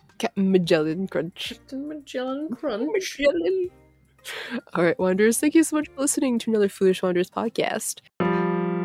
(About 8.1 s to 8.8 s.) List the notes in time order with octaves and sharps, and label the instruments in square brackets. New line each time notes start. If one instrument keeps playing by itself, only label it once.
[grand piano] F3 G3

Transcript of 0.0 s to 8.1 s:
Captain Magellan Crunch. Captain Magellan Crunch. Magellan. All right, Wanderers, thank you so much for listening to another Foolish Wanderers podcast.